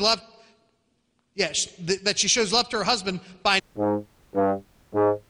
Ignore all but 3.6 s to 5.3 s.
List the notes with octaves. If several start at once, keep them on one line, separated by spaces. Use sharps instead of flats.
G#2
G2
G#2